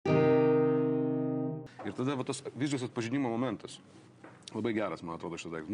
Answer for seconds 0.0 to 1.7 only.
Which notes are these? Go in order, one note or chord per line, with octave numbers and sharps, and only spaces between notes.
C3 D#3 G4